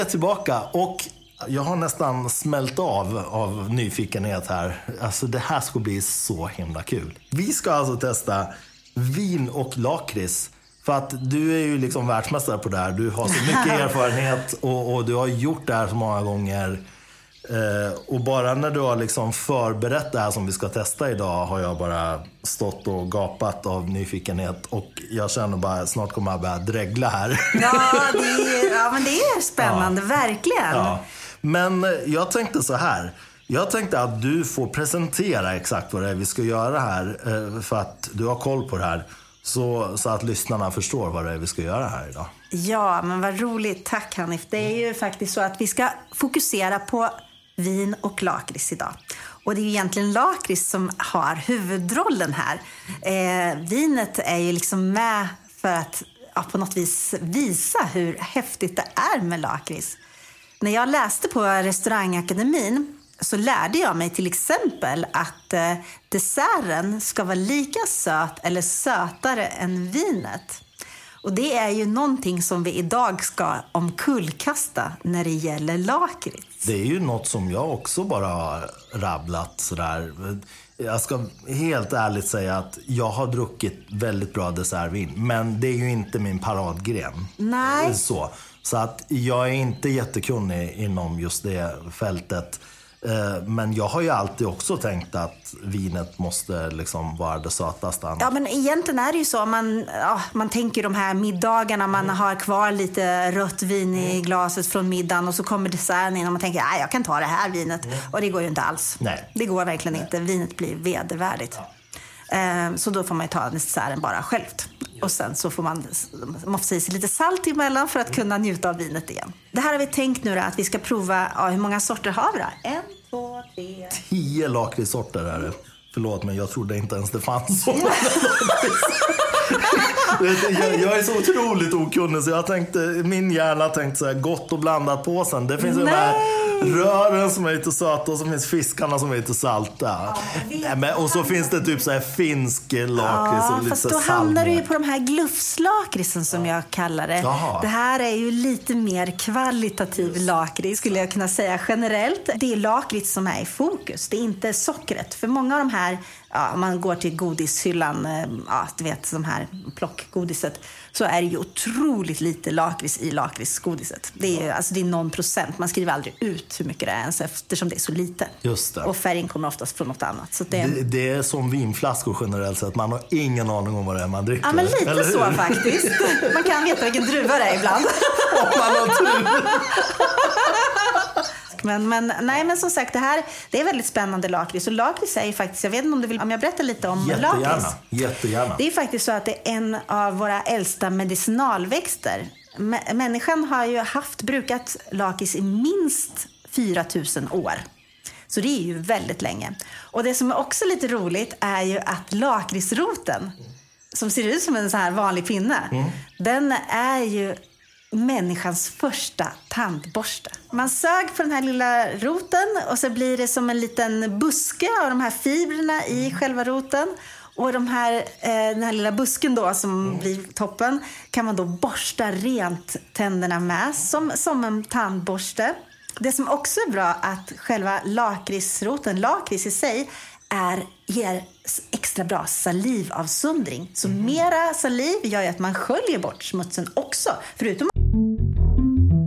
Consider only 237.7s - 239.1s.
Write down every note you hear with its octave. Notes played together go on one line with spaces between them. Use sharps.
E1
A3
F#1
D#1
C4
F2
E3